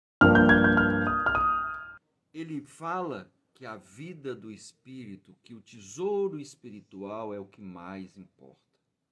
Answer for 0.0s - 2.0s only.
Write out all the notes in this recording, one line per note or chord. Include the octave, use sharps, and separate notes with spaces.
G2 F3 A#3 F6
G6
G#6
G6
F6
D#6
F6
D#6